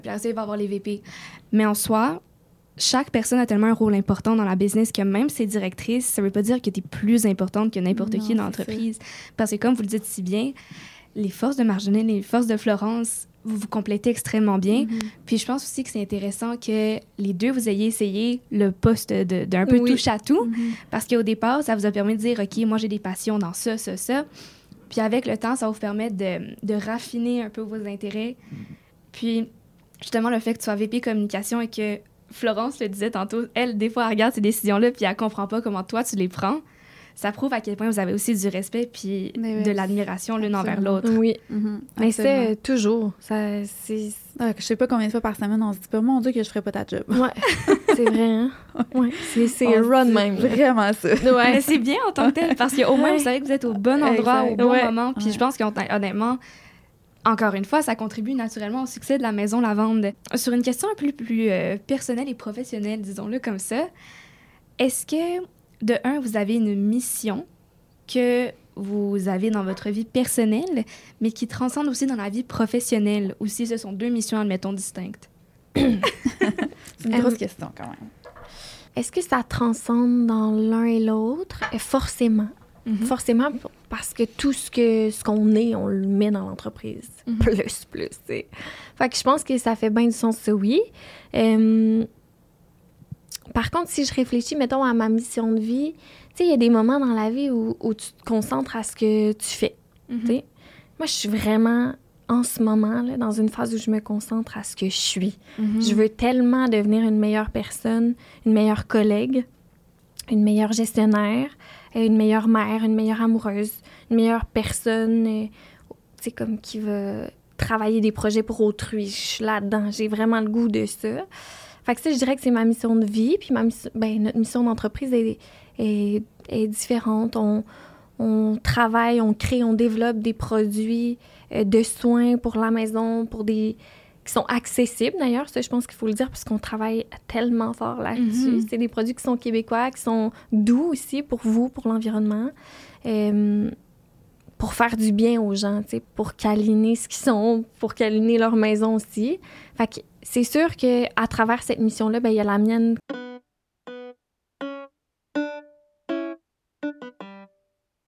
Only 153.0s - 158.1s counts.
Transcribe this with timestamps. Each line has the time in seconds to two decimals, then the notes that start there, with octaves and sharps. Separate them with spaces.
153.09 C#4
153.13 B3
153.87 B3
154.61 C#4
155.35 D4
156.09 C#4 E4
156.83 D4
157.02 B3
157.20 G3